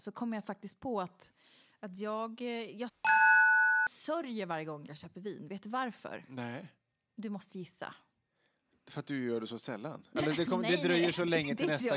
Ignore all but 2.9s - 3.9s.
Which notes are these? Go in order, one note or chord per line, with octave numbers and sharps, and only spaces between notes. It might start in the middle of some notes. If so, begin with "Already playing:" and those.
A5 F#6 G#6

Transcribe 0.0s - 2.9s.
så kom jag faktiskt på att, att jag, eh, jag